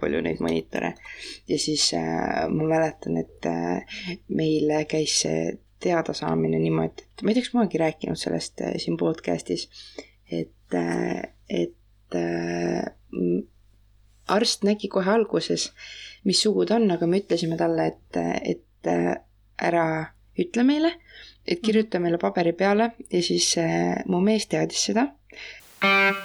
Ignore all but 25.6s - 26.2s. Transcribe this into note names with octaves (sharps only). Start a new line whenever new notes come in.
G3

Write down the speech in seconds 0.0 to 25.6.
palju neid monitore. ja siis äh, ma mäletan, et äh, meil käis see teadasaamine niimoodi, et ma ei tea, kas ma olengi rääkinud sellest äh, siin podcast'is, et äh,, arst nägi kohe alguses, mis sugu ta on, aga me ütlesime talle, et, et äh, ära ütle meile, et kirjuta meile paberi peale ja siis äh, mu mees teadis seda.